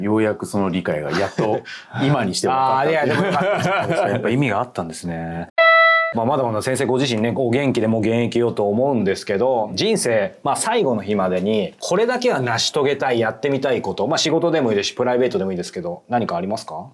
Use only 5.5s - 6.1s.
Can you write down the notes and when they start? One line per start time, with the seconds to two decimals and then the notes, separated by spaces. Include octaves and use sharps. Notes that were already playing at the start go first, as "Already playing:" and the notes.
5.58 E5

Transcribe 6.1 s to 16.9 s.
まあ、まだまだ先生ご自身ね、お元気でもう現役よと思うんですけど、人生、まあ、最後の日までに、これだけは成し遂げたい、やってみたいこと、まあ、仕事でもいいですし、プライベートでもいいですけど、何かありますか？